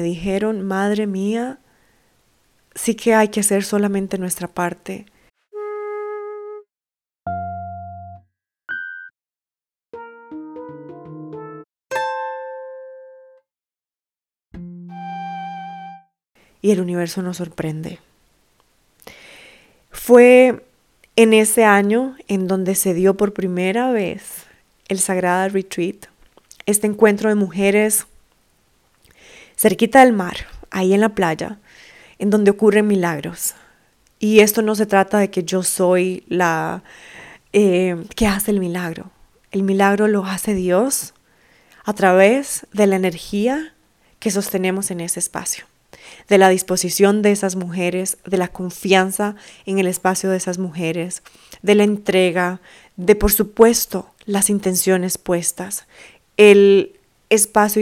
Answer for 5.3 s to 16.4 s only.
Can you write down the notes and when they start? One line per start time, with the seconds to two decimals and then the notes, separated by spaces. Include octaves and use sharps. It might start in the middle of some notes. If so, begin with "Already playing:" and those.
5.53 G#4
7.27 F#2 F5
8.69 F#6 G6
9.94 A#4
10.31 D#4
10.56 B4
10.69 D3
10.89 F4
11.05 D#3
11.33 A4
11.91 C5 A5
14.54 F3
14.94 G5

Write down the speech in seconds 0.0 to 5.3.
dijeron, madre mía, sí que hay que hacer solamente nuestra parte